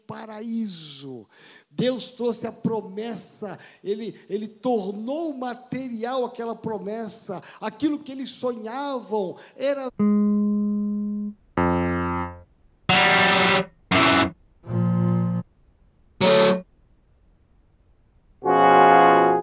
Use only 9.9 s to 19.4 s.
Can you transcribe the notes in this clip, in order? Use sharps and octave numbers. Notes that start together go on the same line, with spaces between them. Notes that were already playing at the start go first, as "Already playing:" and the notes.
G#3
F2
F#3 G3
F#2 E3
A#2 F3
F#3 A3 F#4 C#5 D5
B2 F3 C#4 F4 F#4 G#4